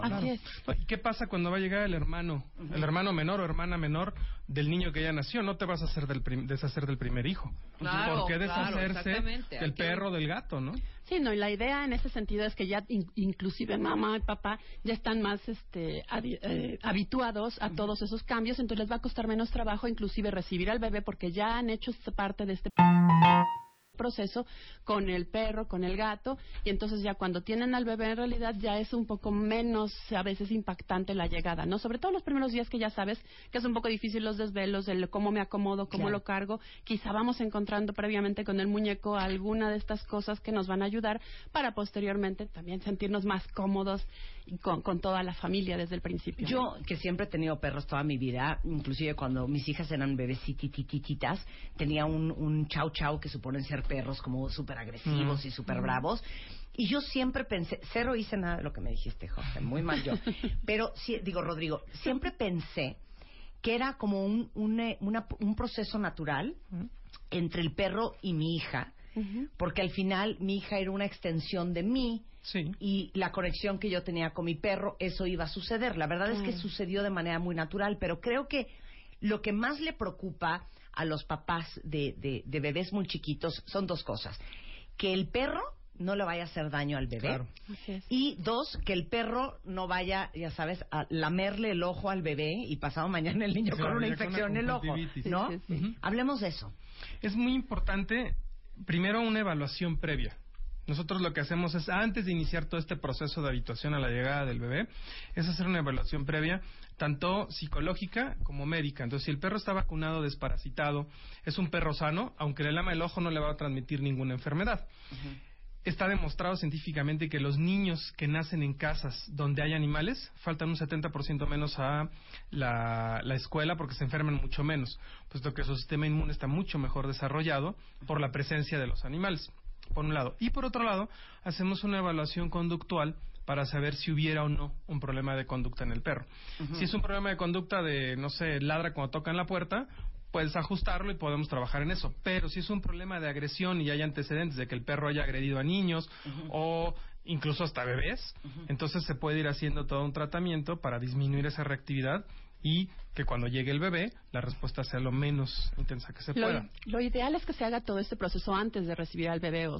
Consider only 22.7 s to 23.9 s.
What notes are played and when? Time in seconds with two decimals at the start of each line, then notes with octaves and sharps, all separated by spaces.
22.79 F3 A5
23.09 E3 B5
23.22 F3 A5
23.30 A#5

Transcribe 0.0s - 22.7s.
¿no? ¿Y qué pasa cuando va a llegar el hermano, el hermano menor o hermana menor del niño que ya nació? No te vas a hacer del deshacer del primer hijo. Claro, ¿Por qué deshacerse del perro, del gato, no? Sí, no, y la idea en ese sentido es que ya in- inclusive mamá y papá ya están más este, adi- eh, habituados a todos esos cambios, entonces les va a costar menos trabajo inclusive recibir al bebé porque ya han hecho parte de este